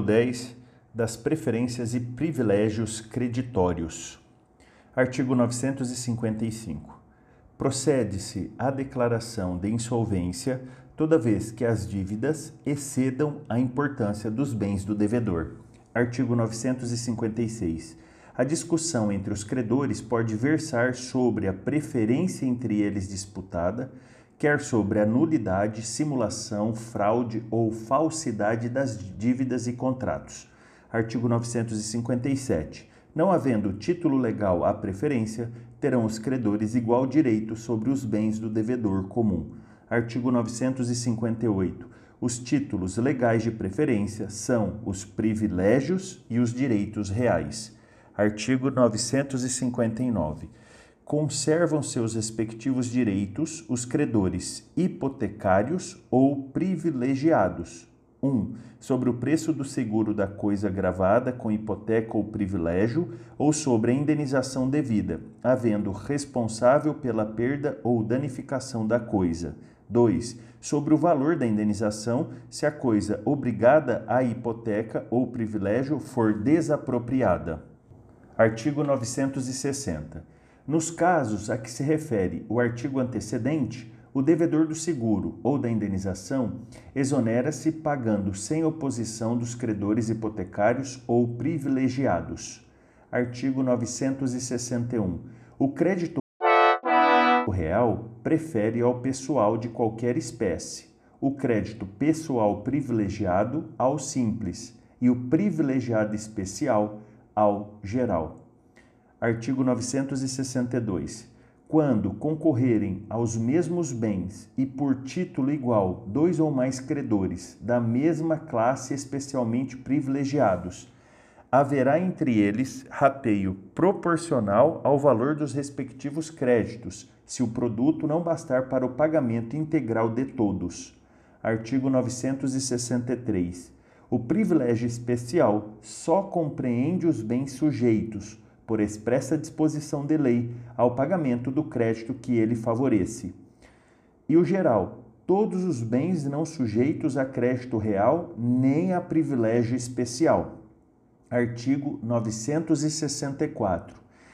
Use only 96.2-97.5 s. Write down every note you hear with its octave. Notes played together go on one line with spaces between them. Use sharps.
F4 A4 C5 D5 E5 F#5
B3 D4 E4